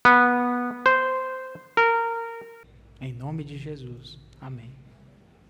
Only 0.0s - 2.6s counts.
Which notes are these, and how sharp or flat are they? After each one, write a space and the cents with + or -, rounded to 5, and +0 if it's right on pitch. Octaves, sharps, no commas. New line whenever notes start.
B3 -15
C5 -10
A#4 -20